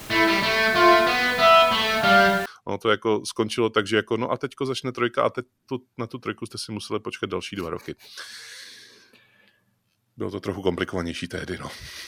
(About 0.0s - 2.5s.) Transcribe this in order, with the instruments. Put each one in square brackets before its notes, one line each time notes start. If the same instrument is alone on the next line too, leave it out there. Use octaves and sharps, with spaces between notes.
[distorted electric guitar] A3 [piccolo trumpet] E4
[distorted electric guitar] G3
A3
[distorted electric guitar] A3 [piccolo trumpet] F4
[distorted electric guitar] B3
[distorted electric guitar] B3 [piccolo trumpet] E5
[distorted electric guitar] A3
[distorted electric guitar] G3 [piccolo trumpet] F5